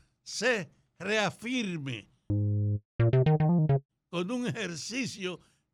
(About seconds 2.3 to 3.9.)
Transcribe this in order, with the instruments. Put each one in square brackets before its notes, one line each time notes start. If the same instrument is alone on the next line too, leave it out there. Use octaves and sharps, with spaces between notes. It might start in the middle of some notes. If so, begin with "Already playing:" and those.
Already playing: [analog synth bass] G#2
A#2
C3
D#3
D#3
F3
D#3
C#3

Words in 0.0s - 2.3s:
se reafirme